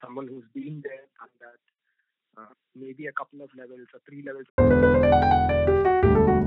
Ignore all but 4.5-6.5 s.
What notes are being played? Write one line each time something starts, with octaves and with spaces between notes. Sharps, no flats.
E1 E2 D3 C5
B4
B4
C5
D5
F#5
G5
F#5
D5
G4
F#4
E1 D2 D3 G3 G4
A4
F#4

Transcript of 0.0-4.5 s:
Someone who's been there and that uh, maybe a couple of levels or three levels